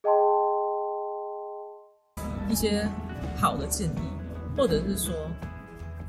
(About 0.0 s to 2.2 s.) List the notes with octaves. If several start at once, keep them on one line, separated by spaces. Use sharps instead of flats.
G#4 D#5 G5 A5 C6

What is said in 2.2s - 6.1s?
一些好的建议，或者是说，